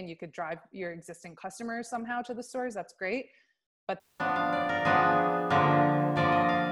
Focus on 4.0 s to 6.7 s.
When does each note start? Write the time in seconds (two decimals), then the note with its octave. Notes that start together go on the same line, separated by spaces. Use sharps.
4.20 F3 B3 D4
4.36 F5
4.53 D5
4.69 A#4
4.85 F3 B3 D4 G#4
5.50 D3 F3 A#3
6.16 D3 F3 A#3 D5
6.32 D#5
6.49 F5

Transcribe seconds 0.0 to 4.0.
and you could drive your existing customers somehow to the stores, that's great but